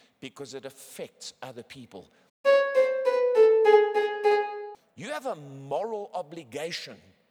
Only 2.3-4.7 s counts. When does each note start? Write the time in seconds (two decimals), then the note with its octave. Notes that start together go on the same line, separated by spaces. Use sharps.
2.46 C#5
2.75 C5
3.06 B4
3.35 A4
3.65 G#4
3.95 G#4
4.24 G#4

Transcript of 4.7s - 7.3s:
You have a moral obligation